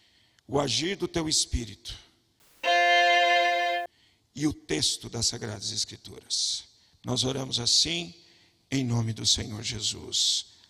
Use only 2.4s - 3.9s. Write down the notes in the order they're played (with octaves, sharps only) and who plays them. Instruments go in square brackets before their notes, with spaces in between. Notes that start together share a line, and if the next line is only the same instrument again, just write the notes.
[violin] F4 C5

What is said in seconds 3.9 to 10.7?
e o texto das Sagradas Escrituras. Nós oramos assim, em nome do Senhor Jesus.